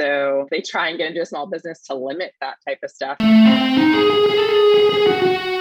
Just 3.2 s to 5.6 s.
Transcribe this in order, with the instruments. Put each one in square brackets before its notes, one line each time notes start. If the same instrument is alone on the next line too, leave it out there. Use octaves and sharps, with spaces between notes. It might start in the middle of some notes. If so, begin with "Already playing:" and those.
Already playing: [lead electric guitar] A3
C4
D#4
G#4
G#4
G#4
A4
G#4
G#4
G#4
F#4
F#4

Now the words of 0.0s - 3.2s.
So they try and get into a small business to limit that type of stuff